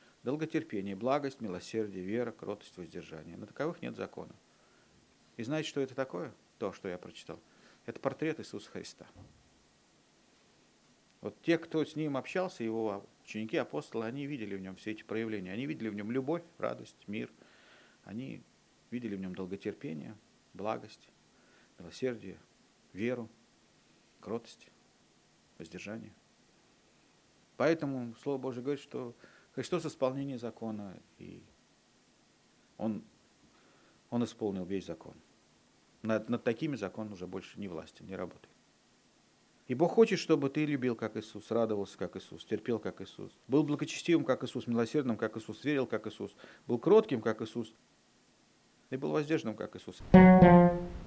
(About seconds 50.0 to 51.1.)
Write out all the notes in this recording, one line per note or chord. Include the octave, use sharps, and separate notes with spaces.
F#3
F3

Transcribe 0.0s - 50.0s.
долготерпение, благость, милосердие, вера, кротость, воздержание. На таковых нет закона. И знаете, что это такое? То, что я прочитал. Это портрет Иисуса Христа. Вот те, кто с ним общался, его ученики, апостолы, они видели в нем все эти проявления. Они видели в нем любовь, радость, мир. Они видели в нем долготерпение, благость, милосердие, веру, кротость, воздержание. Поэтому Слово Божье говорит, что Христос исполнение закона, и Он, он исполнил весь закон. Над, над такими закон уже больше не властен, не работает. И Бог хочет, чтобы ты любил, как Иисус, радовался, как Иисус, терпел, как Иисус, был благочестивым, как Иисус, милосердным, как Иисус, верил, как Иисус, был кротким, как Иисус, и был воздержанным, как Иисус.